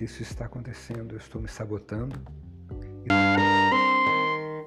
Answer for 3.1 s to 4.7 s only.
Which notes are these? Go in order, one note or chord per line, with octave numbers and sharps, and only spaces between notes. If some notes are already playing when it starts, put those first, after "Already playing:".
Already playing: G2 F5
A#4 A#5
C4 C6
D#3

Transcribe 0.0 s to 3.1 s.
isso está acontecendo, eu estou me sabotando e